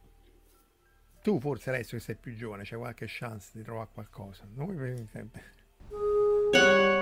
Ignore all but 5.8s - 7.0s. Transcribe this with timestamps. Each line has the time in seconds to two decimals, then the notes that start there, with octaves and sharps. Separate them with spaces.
5.91 G#4
6.53 G3 C#5 F#5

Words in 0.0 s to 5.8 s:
Tu forse adesso che sei più giovane c'è qualche chance di trovare qualcosa. Noi per sempre.